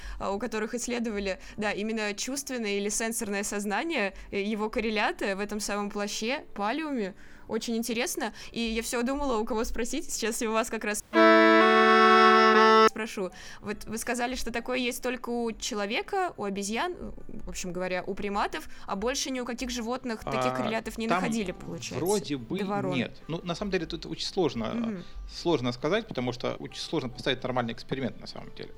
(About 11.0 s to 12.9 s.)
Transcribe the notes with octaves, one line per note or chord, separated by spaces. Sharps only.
A3 E4
F#4
A3 A4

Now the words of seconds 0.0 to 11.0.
а, у которых исследовали, да, именно чувственное или сенсорное сознание, э, его корреляты в этом самом плаще, палиуме очень интересно, и я все думала, у кого спросить, сейчас я у вас как раз